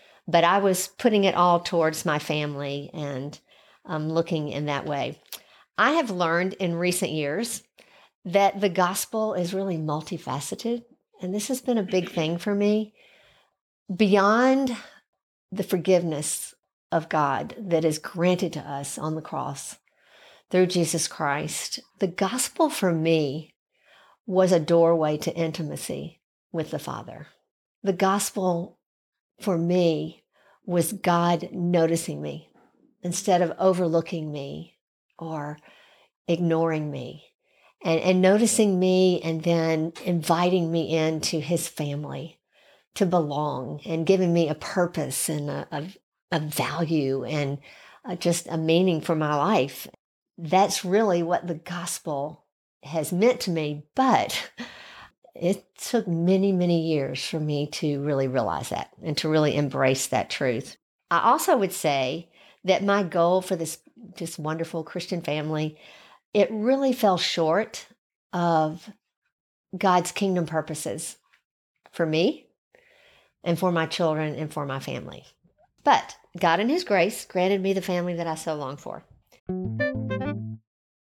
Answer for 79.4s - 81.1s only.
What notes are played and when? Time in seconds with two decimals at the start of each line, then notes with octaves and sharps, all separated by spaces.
79.49 F#3
79.64 A2
79.79 C4 D5
79.95 A2
80.10 G3 C5
80.20 C4
80.25 A2 D4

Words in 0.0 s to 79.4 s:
But I was putting it all towards my family and um, looking in that way. I have learned in recent years that the gospel is really multifaceted. And this has been a big thing for me beyond the forgiveness of God that is granted to us on the cross through Jesus Christ, the gospel for me was a doorway to intimacy with the Father. The gospel for me was God noticing me instead of overlooking me or ignoring me and, and noticing me and then inviting me into his family to belong and giving me a purpose and a, a, a value and a, just a meaning for my life. That's really what the gospel has meant to me. But it took many, many years for me to really realize that and to really embrace that truth. I also would say that my goal for this just wonderful Christian family, it really fell short of God's kingdom purposes for me and for my children and for my family. But God, in His grace, granted me the family that I so long for.